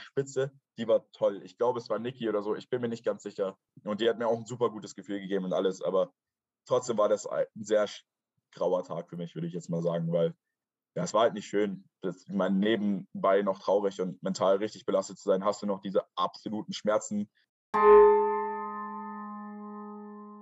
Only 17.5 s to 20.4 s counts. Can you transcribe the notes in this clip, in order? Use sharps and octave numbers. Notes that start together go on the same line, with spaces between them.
G#3 A5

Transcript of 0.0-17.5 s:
spitze, die war toll. Ich glaube, es war Niki oder so, ich bin mir nicht ganz sicher. Und die hat mir auch ein super gutes Gefühl gegeben und alles, aber trotzdem war das ein sehr grauer Tag für mich, würde ich jetzt mal sagen, weil ja, es war halt nicht schön. Das, ich nebenbei noch traurig und mental richtig belastet zu sein, hast du noch diese absoluten Schmerzen.